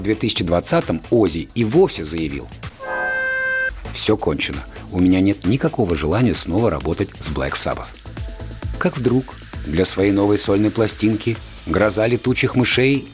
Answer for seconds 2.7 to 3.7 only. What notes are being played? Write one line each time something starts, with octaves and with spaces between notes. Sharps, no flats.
D3 F3 G#3 B3 C5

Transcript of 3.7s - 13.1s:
«Все кончено. У меня нет никакого желания снова работать с Black Sabbath». Как вдруг для своей новой сольной пластинки «Гроза летучих мышей»